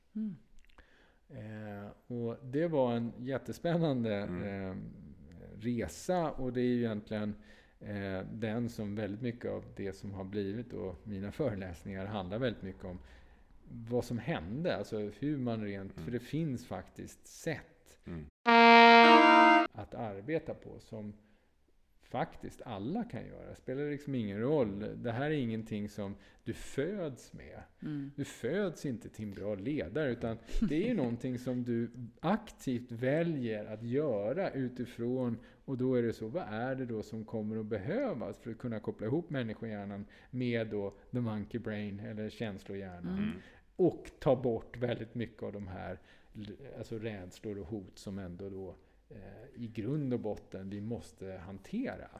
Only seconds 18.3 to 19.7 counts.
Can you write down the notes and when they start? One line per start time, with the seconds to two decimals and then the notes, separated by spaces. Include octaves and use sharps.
18.47 A#3
19.04 D#4 E4 F5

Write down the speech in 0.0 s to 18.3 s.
mm. Eh, och det var en jättespännande Mm. eh, resa och det är ju egentligen eh, den som väldigt mycket av det som har blivit och mina föreläsningar handlar väldigt mycket om vad som hände, alltså hur man rent, Mm. för det finns faktiskt sätt Mm.